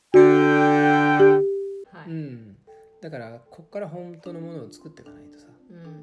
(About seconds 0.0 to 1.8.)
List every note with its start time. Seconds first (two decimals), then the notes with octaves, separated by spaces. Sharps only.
0.14 D3 F#4 G5
1.20 G4